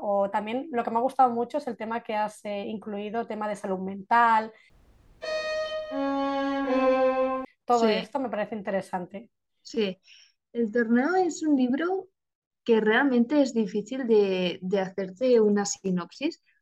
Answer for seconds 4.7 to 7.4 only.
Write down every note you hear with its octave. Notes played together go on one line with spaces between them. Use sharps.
D#5
C#4
C4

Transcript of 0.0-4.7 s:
O también lo que me ha gustado mucho es el tema que has eh, incluido, tema de salud mental,